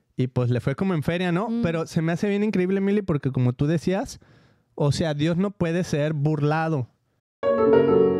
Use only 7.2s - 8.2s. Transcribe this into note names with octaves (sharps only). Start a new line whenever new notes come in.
A#3 C#5
A4
C#3
A#4
F#3 A4